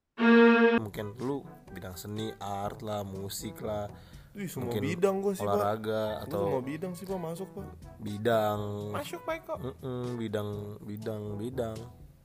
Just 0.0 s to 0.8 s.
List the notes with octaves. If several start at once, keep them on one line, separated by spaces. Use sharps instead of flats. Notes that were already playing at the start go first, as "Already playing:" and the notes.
A#3